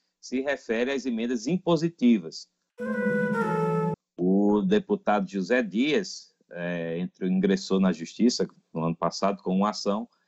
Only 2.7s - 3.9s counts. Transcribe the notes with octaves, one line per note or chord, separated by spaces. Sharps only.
A3 B4
G#3 C5
G3 B4
F#3
D#3 F3
A#4
E3 F#3 A4
F3 G3